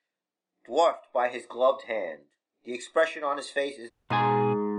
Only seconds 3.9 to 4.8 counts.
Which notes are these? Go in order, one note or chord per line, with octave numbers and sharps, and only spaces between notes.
G#2 B2 G#4 G#5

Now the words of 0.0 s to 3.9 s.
dwarfed by his gloved hand. The expression on his face is